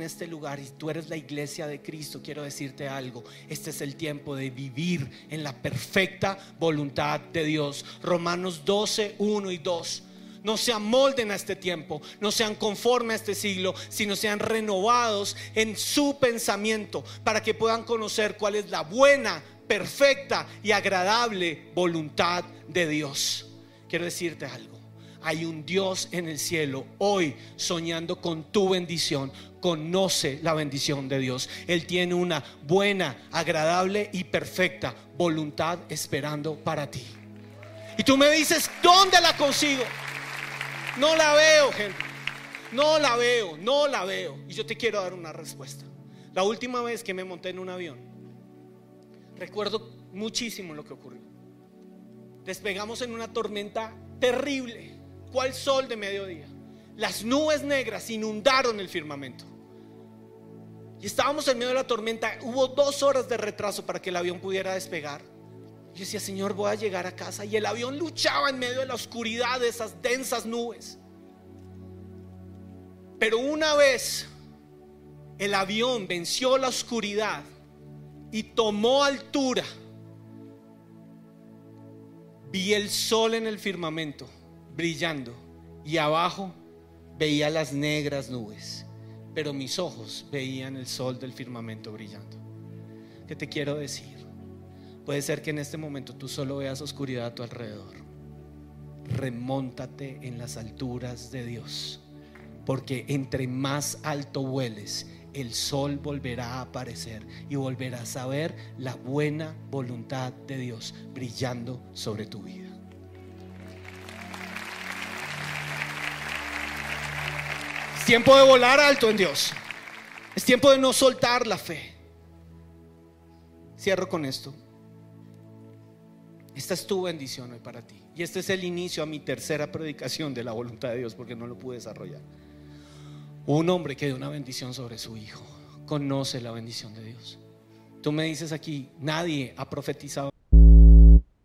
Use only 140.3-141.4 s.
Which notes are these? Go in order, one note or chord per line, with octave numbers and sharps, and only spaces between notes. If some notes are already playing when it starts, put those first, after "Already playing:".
A1